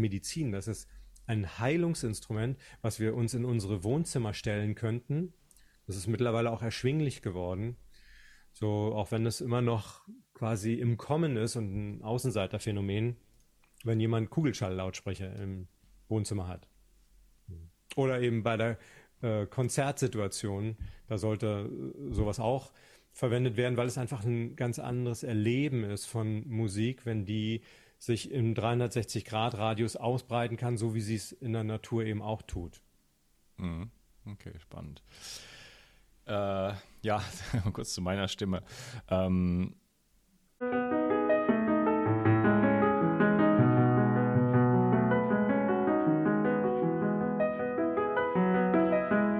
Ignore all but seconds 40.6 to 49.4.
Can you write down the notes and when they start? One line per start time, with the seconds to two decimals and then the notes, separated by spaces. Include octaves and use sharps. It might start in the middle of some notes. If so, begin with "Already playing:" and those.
Already playing: B3
40.72 B3
40.91 D#4
41.10 G#4
41.29 D#5
41.48 A3
41.67 D#4
41.86 A4
42.06 A2
42.25 A2
42.44 G#3
42.63 C#4
42.82 G#4
43.01 E3
43.20 G#3
43.39 D#4
43.58 B2
43.77 B2
43.97 G#3
44.16 B3
44.35 B2
44.53 B2
44.73 F#3
44.92 A3
45.11 B4
45.30 G#3
45.49 C#4
45.68 F#4
45.87 D#4
46.06 D#3
46.25 G#3
46.45 B3
46.64 F#4
46.82 E3
47.02 G#3
47.21 B3
47.40 D#5
47.59 B3
47.78 E4
47.97 G#4
48.16 B4
48.35 F#3
48.54 B3
48.74 E4
48.92 D#5
49.11 G#3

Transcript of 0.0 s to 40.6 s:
Medizin, das ist ein Heilungsinstrument, was wir uns in unsere Wohnzimmer stellen könnten das ist mittlerweile auch erschwinglich geworden. So, auch wenn es immer noch quasi im Kommen ist und ein Außenseiterphänomen, wenn jemand Kugelschalllautsprecher im Wohnzimmer hat. Oder eben bei der äh, Konzertsituation, da sollte äh, sowas auch verwendet werden, weil es einfach ein ganz anderes Erleben ist von Musik, wenn die sich im 360-Grad-Radius ausbreiten kann, so wie sie es in der Natur eben auch tut. Mhm. Okay, spannend. Äh, ja, kurz zu meiner Stimme. Ähm,